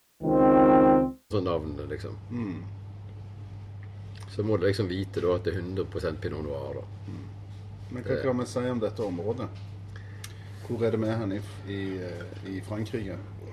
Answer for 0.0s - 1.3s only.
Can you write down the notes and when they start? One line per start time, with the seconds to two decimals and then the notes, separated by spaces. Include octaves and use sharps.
0.23 C#2 D#3 C4